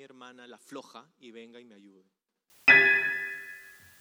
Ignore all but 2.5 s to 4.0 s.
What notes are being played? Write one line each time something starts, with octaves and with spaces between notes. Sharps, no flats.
G#6 A6 B6 D#7